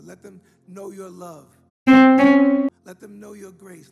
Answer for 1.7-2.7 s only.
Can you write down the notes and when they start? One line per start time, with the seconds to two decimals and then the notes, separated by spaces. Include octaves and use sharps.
1.88 C4
2.18 C#4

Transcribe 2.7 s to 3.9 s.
Let them know your grace.